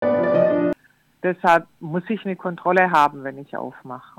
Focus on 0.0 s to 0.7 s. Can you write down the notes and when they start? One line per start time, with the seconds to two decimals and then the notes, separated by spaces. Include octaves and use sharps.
0.02 B3 D5
0.18 F3
0.23 D5
0.34 F3 D#5
0.50 D4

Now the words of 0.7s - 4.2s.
Deshalb muss ich eine Kontrolle haben, wenn ich aufmache.